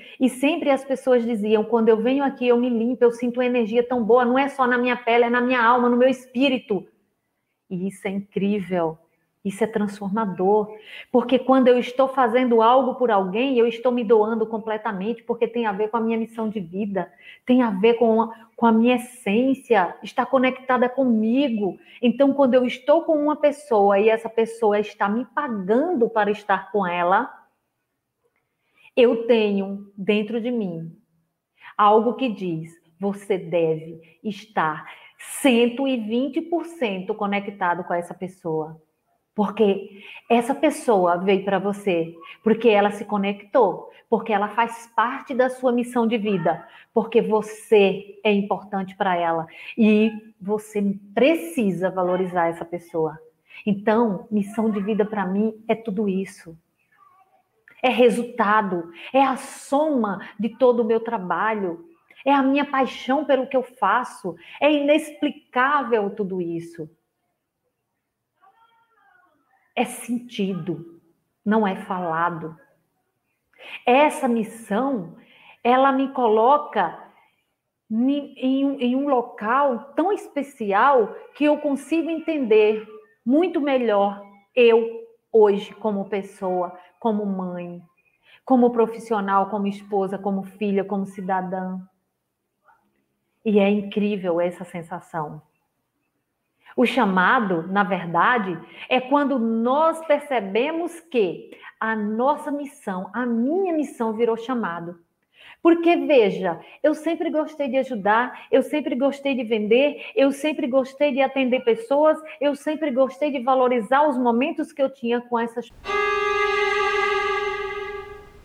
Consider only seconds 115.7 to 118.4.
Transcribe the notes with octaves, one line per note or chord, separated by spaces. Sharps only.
G4 G#4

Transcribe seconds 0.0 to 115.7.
E sempre as pessoas diziam: quando eu venho aqui, eu me limpo, eu sinto uma energia tão boa, não é só na minha pele, é na minha alma, no meu espírito. E isso é incrível. Isso é transformador, porque quando eu estou fazendo algo por alguém, eu estou me doando completamente, porque tem a ver com a minha missão de vida, tem a ver com a, com a minha essência, está conectada comigo. Então, quando eu estou com uma pessoa e essa pessoa está me pagando para estar com ela, eu tenho dentro de mim algo que diz: você deve estar 120% conectado com essa pessoa. Porque essa pessoa veio para você, porque ela se conectou, porque ela faz parte da sua missão de vida, porque você é importante para ela e você precisa valorizar essa pessoa. Então, missão de vida para mim é tudo isso. É resultado, é a soma de todo o meu trabalho, é a minha paixão pelo que eu faço, é inexplicável tudo isso é sentido, não é falado. Essa missão, ela me coloca em um local tão especial que eu consigo entender muito melhor eu hoje como pessoa, como mãe, como profissional, como esposa, como filha, como cidadã. E é incrível essa sensação. O chamado, na verdade, é quando nós percebemos que a nossa missão, a minha missão virou chamado. Porque, veja, eu sempre gostei de ajudar, eu sempre gostei de vender, eu sempre gostei de atender pessoas, eu sempre gostei de valorizar os momentos que eu tinha com essas